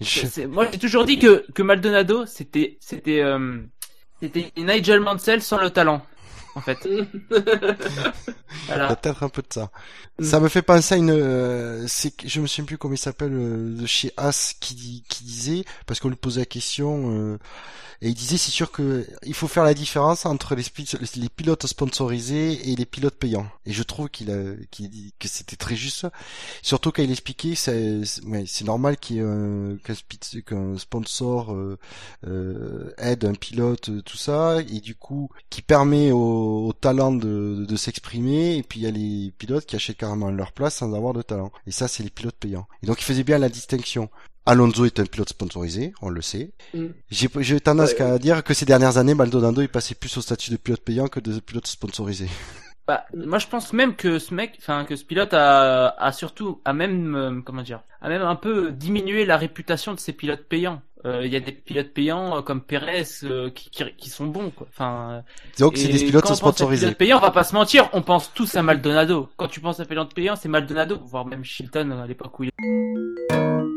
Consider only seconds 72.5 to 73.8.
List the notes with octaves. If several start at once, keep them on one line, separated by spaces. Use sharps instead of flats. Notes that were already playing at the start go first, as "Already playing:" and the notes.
A3 B4
F4
B4
D#3 B3 C#5
D#4